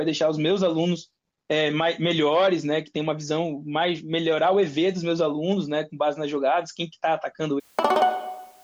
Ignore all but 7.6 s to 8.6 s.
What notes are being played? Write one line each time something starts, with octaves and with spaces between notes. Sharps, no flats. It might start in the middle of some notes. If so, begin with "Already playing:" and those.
E4
D4
F#4
D#4
F#5